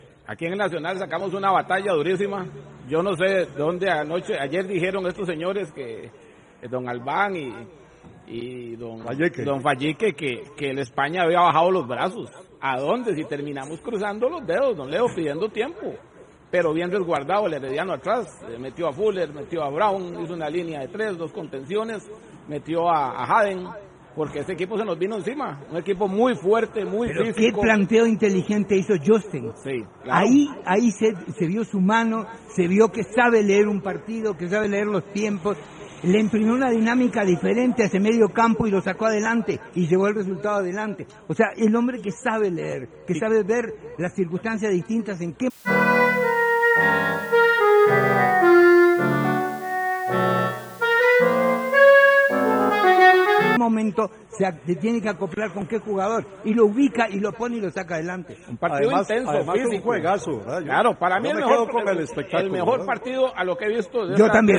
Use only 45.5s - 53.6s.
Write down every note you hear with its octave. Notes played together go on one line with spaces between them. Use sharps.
D#2 D#3 G3 A#3 B4
A#4
G2 E3 G#3 C#4
A#4
G#4
E2 C3 D#3 G3 B3 G4
F#4
F4
D2 C#3 F#3 A3 D4
F#4
F#4
C#2 B2 F#3 A3
A#4
B4
A2 F3 A#3 C5
C#5
B2 G#3 C4 D5
A4
G#4
G#4
F#4
F#4
F#4
G#4
D#3 F#3 B3 A4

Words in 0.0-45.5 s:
aquí en el Nacional sacamos una batalla durísima. Yo no sé de dónde anoche, ayer dijeron estos señores que eh, don Albán y, y don don Valleque que, que el España había bajado los brazos. ¿A dónde? Si terminamos cruzando los dedos, don Leo, pidiendo tiempo pero bien resguardado el Herediano atrás, metió a Fuller, metió a Brown, hizo una línea de tres, dos contenciones, metió a, a Haden, porque ese equipo se nos vino encima, un equipo muy fuerte, muy pero físico. qué planteo inteligente hizo Justin. Sí, Ahí, ahí se, se vio su mano, se vio que sabe leer un partido, que sabe leer los tiempos, le imprimió una dinámica diferente a ese medio campo y lo sacó adelante y llevó el resultado adelante. O sea, el hombre que sabe leer, que sabe ver las circunstancias distintas, en qué